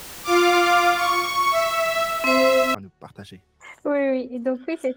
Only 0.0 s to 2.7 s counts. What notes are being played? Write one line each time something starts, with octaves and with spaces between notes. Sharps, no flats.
F4 F5 D6
C#6
E5
C4 C5 E5